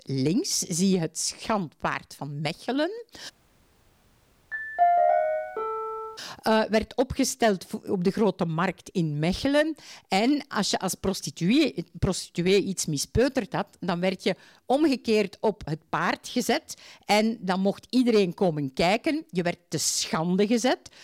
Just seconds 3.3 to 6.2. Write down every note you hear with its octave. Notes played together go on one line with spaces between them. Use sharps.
A6
F5
D#5
F#5
A4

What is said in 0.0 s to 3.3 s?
Links zie je het schandpaard van Mechelen.